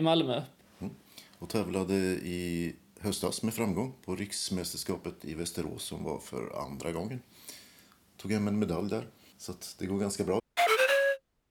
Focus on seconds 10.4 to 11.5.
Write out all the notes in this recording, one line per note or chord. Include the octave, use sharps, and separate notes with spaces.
F5
A4
C5
C#5